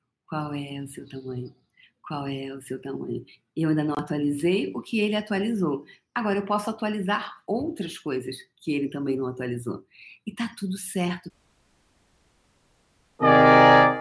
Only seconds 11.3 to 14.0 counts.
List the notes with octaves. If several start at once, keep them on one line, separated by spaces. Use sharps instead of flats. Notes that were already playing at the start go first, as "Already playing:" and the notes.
C3 D#3 C4 G#4 A#4 D5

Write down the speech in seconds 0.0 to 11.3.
Qual é o seu tamanho? Qual é o seu tamanho? Eu ainda não atualizei o que ele atualizou. Agora eu posso atualizar outras coisas que ele também não atualizou. E tá tudo certo,